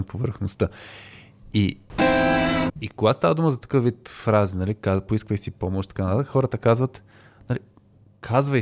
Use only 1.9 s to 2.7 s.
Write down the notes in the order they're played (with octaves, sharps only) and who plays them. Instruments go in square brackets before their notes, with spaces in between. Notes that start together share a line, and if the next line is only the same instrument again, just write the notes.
[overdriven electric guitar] E2 C4 [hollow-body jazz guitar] D#4 C5 [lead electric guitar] E4 [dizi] G5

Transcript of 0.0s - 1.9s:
на повърхността. И,